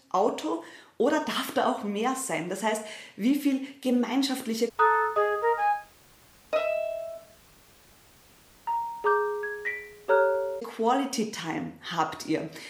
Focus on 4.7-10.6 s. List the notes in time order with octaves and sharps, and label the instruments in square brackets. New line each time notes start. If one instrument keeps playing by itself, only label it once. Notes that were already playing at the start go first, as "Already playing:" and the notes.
[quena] A4 [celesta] A#5 D#6 F#6
[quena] G#4 [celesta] D#5 D#6
[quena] A#4
G#5
[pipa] D#5 E5
[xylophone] A#5
G#4 A#5 D6 G6
G#6
A#6 B6 D7
G4 A4 C#5 A#5 F6 F#6